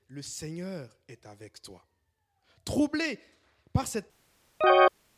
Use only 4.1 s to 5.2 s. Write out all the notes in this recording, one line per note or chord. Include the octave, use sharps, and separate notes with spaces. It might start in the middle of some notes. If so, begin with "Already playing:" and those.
F#4 C#5 D#5 G5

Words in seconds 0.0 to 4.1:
le Seigneur est avec toi. Troublée par cette